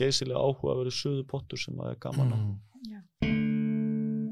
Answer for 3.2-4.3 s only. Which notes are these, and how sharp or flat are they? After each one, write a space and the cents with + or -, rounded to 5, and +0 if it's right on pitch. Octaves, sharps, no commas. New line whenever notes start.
D3 +0 A3 +0